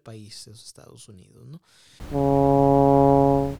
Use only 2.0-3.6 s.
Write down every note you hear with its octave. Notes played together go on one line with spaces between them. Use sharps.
C#3